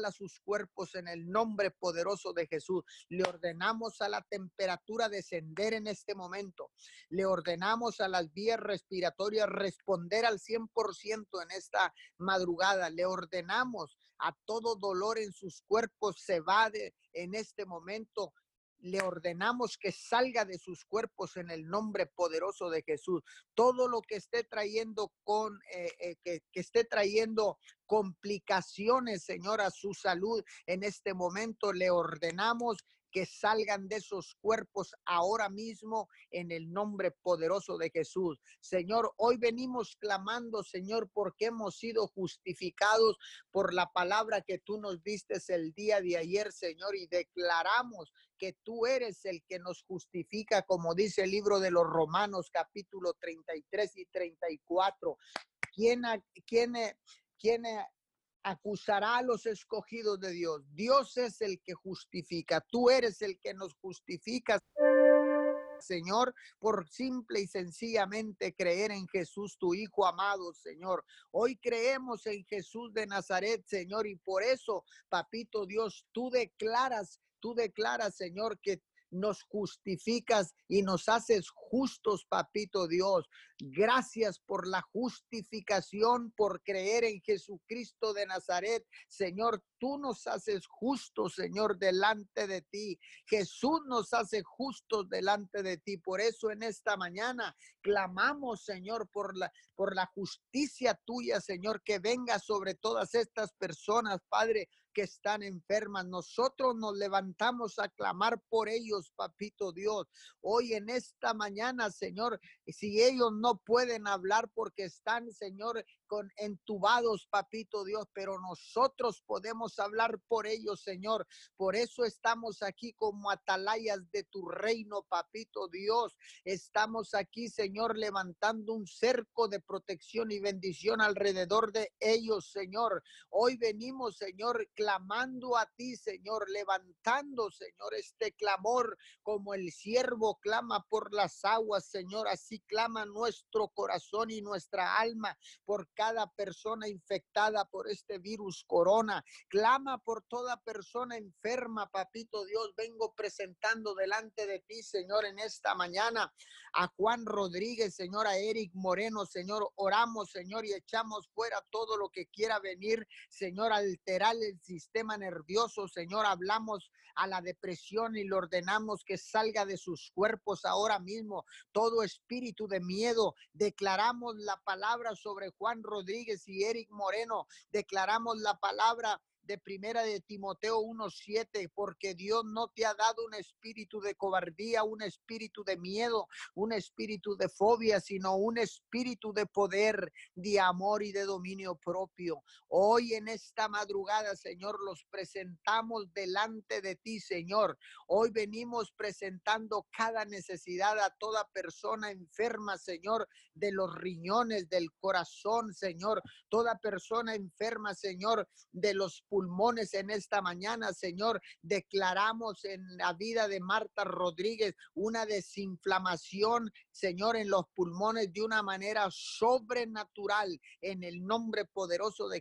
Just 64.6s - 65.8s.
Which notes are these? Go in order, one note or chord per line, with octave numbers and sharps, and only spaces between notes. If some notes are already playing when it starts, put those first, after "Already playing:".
D4 C5 D5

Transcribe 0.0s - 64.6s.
a sus cuerpos en el nombre poderoso de Jesús. Le ordenamos a la temperatura descender en este momento. Le ordenamos a las vías respiratorias responder al 100% en esta madrugada. Le ordenamos a todo dolor en sus cuerpos se va de en este momento le ordenamos que salga de sus cuerpos en el nombre poderoso de Jesús. Todo lo que esté trayendo con, eh, eh, que, que esté trayendo complicaciones, Señor, a su salud en este momento, le ordenamos que salgan de esos cuerpos ahora mismo en el nombre poderoso de Jesús. Señor, hoy venimos clamando, Señor, porque hemos sido justificados por la palabra que tú nos diste el día de ayer, Señor, y declaramos que tú eres el que nos justifica, como dice el libro de los Romanos, capítulo 33 y 34. ¿Quién, quién, quién acusará a los escogidos de Dios. Dios es el que justifica. Tú eres el que nos justifica,